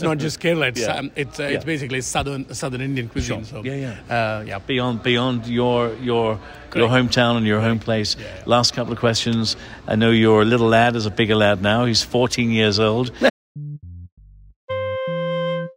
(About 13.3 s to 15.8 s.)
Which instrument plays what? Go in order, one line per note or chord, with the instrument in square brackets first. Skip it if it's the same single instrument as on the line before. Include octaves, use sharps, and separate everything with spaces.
[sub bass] D3
F2
G1
[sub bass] G2 [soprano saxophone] C5
[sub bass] E3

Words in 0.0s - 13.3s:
not just Kerala. It's Yeah. um, it's uh, Yeah. it's basically southern southern Indian cuisine. So Yeah, yeah. uh, yeah. Beyond beyond your your your hometown and your home place. Last couple of questions. I know your little lad is a bigger lad now. He's 14 years old.